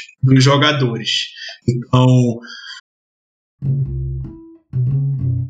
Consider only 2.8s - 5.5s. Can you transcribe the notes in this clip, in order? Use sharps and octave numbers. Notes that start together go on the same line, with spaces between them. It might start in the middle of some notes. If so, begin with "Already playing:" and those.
A#2 C#3
C2 F4
E4
B2
C#3 C4
F#2 B2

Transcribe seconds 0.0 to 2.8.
dos jogadores. Então,